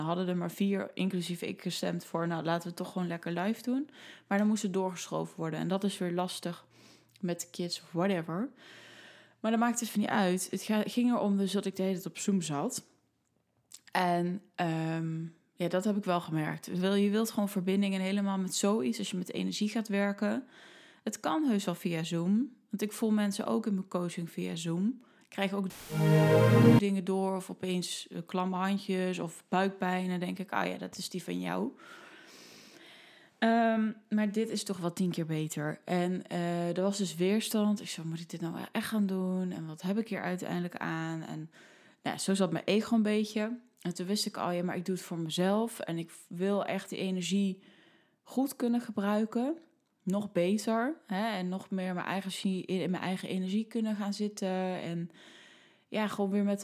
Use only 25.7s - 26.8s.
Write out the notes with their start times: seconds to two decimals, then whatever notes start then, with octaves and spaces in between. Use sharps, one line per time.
25.87 D#3 G#3 A#4
26.16 A#2 G#3 C5
26.44 C3 D#3 A#3 A#4